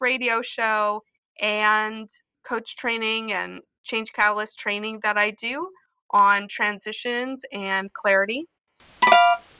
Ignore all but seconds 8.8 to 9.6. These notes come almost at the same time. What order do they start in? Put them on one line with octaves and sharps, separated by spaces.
B5 D6 F5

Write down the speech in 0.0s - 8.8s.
radio show and coach training and change catalyst training that I do on transitions and clarity.